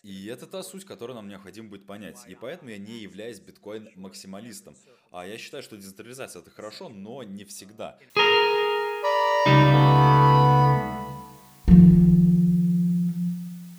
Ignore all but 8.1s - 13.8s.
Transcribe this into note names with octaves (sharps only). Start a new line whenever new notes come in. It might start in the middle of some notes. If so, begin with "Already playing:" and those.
G#4 A#4
D5 A#5 B5
C#2 G3 D#4
A3 B3 B5
D#3 F3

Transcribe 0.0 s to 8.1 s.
И это та суть, которую нам необходимо будет понять. И поэтому я не являюсь биткоин-максималистом. А я считаю, что децентрализация это хорошо, но не всегда.